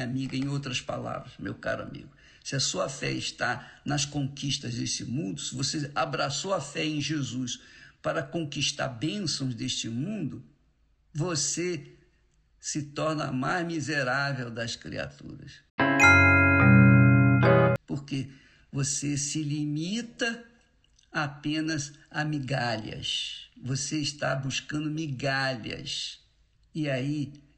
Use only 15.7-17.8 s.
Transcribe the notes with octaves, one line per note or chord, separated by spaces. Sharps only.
C#3 C4 E4
F#2 G#5 F6 C7 D#7
B2 G3
E3 G#3 B3 G4 C#5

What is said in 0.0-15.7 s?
amiga, em outras palavras, meu caro amigo, se a sua fé está nas conquistas desse mundo, se você abraçou a fé em Jesus para conquistar bênçãos deste mundo, você se torna a mais miserável das criaturas,